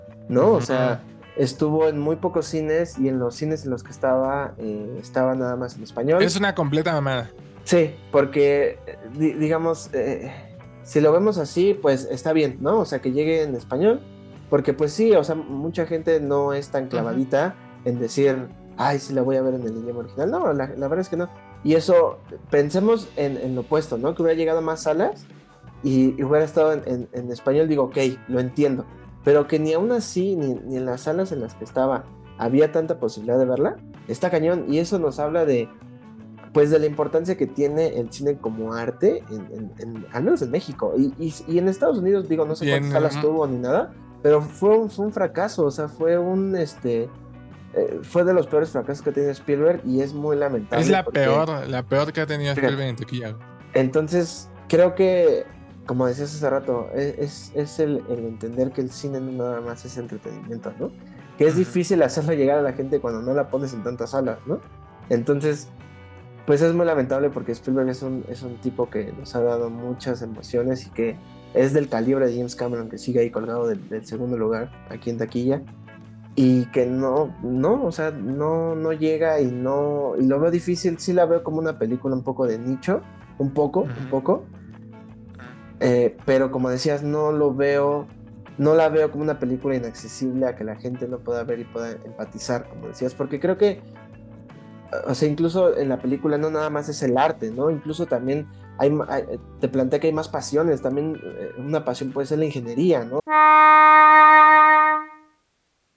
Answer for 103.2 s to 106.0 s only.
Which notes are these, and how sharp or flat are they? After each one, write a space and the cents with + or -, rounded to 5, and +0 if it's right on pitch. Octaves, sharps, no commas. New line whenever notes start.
D#4 -20